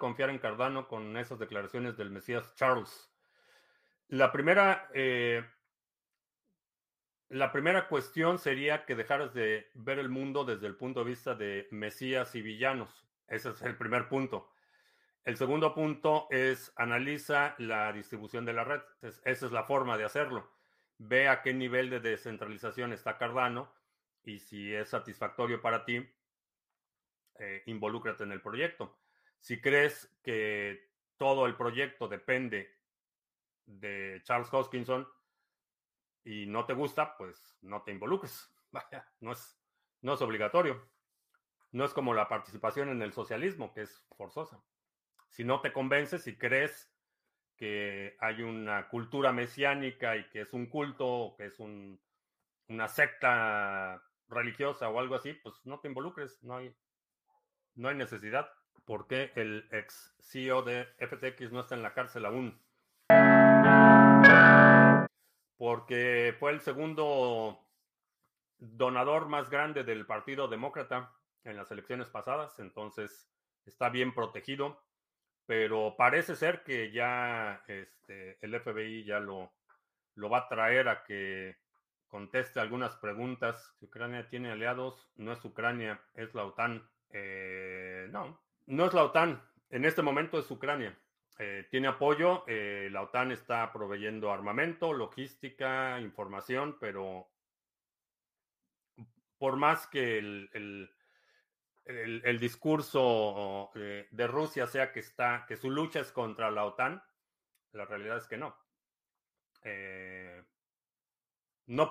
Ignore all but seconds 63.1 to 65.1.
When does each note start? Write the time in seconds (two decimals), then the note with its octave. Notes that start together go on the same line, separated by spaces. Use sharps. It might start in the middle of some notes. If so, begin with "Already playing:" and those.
Already playing: C#3 F#3 A3 E5
63.64 C#3 F#3 A3
64.24 C#5
64.29 C#3 F#3 A3 B4 D5